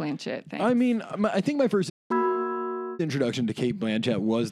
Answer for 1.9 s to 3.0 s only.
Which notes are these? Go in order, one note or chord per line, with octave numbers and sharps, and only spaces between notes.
A#3 F#4 B5 E6 G#6